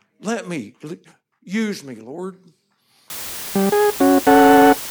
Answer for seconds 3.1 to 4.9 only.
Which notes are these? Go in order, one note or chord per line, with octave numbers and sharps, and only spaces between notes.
G3
G#4
C#4 F#4
C#4 A4 F#5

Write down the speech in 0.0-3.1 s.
Let me, use me, Lord.